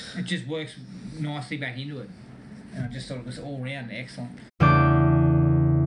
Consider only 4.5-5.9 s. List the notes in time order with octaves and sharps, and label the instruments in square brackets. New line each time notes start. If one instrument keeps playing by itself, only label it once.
[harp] E2 C#3 A3 D4 D6 G6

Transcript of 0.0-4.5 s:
It just works nicely back into it. And I just thought it was all round excellent.